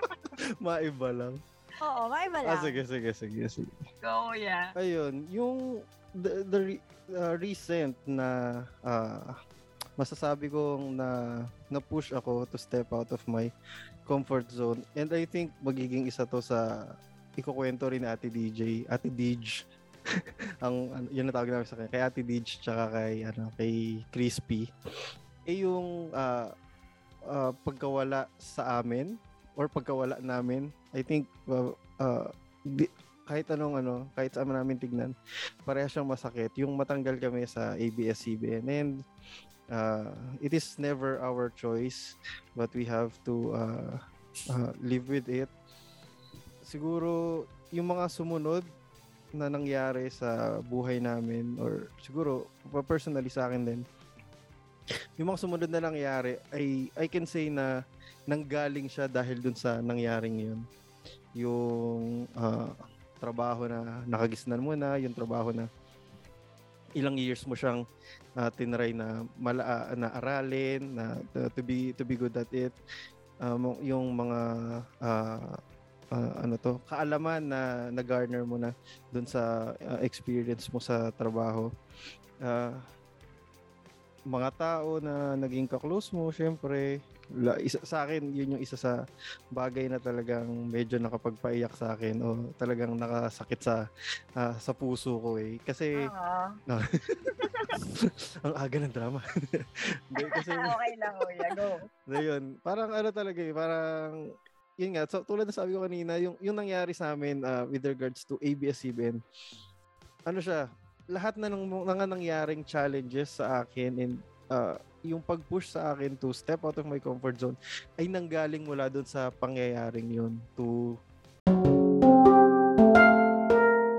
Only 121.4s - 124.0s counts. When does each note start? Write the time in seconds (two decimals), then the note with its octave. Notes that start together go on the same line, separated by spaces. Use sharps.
121.47 F#3
121.65 C#3
122.02 C4
122.25 G4
122.78 A3
122.95 F5
123.50 A#4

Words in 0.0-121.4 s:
Maiba lang. Oo, maiba Ah, lang. sige, sige, sige, sige. Go, yeah. Ayun, yung the, the re- uh, recent na uh, masasabi kong na na-push ako to step out of my comfort zone. And I think magiging isa to sa ikukwento rin ni Ate DJ, Ate Dij ang ano, yun na tawag namin sa kanya kay Ate Dij tsaka kay ano kay Crispy. Eh yung uh, uh, pagkawala sa amin or pagkawala namin I think uh, uh, di, kahit anong ano kahit sa namin tignan pareha siyang masakit. Yung matanggal kami sa ABS-CBN and uh, it is never our choice but we have to uh, uh, live with it. Siguro yung mga sumunod na nangyari sa buhay namin or siguro personally sa akin din yung mga sumunod na nangyari ay I can say na nanggaling siya dahil dun sa nangyaring yun. Yung uh, trabaho na nakagisnan mo na yung trabaho na ilang years mo siyang uh, tinry na mala uh, na aralin na to, to be to be good at it. Um, yung mga uh, uh, ano to kaalaman na na-garner mo na doon sa uh, experience mo sa trabaho. Uh, mga tao na naging ka-close mo syempre la, isa, sa akin yun yung isa sa bagay na talagang medyo nakapagpaiyak sa akin o talagang nakasakit sa uh, sa puso ko eh. Kasi uh, ang aga ng drama. Kasi okay lang kuya. Go. Yun. Parang ano talaga eh parang yun nga, so, tulad na sabi ko kanina, yung, yung nangyari sa amin uh, with regards to ABS-CBN, ano siya, lahat na ng mga nangyaring challenges sa akin and uh, yung pag-push sa akin to step out of my comfort zone ay nanggaling mula doon sa pangyayaring yun to